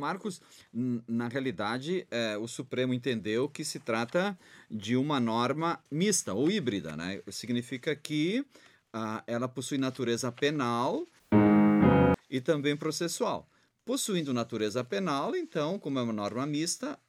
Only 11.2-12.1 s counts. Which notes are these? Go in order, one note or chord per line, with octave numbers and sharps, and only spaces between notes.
G#2 D#3 G#3
F2 C#3 F#3 B3